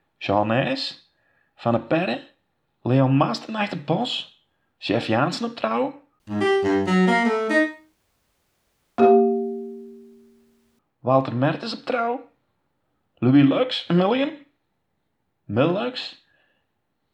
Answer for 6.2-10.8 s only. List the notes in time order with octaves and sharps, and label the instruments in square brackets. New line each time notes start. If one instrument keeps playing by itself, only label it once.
[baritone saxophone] G#2
G4
G2
F#3
A#3
A3
D#4
[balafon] A#3 G4